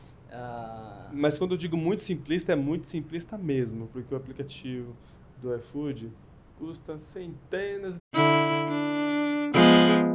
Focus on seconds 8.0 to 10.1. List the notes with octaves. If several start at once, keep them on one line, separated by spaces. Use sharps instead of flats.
D3 E4
D4
F3 G#3 B3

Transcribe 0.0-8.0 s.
A... Mas quando eu digo muito simplista, é muito simplista mesmo, porque o aplicativo do iFood custa centenas,